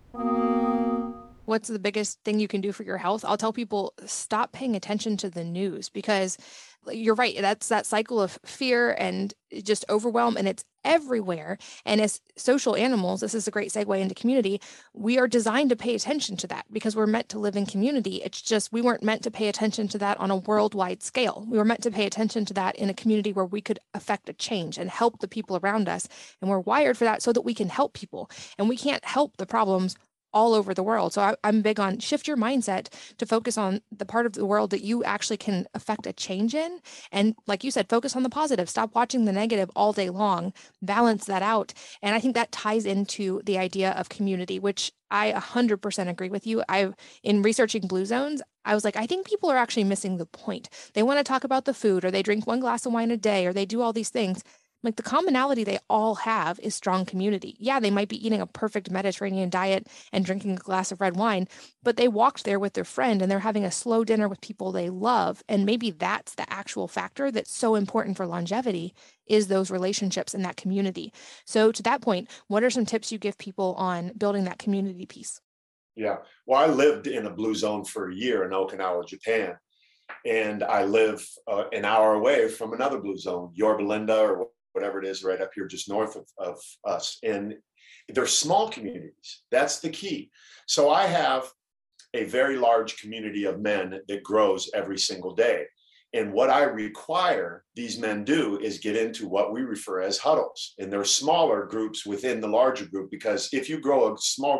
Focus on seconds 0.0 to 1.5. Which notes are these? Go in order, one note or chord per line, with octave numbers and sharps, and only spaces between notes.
A#3 B3 F#4 G5 D#6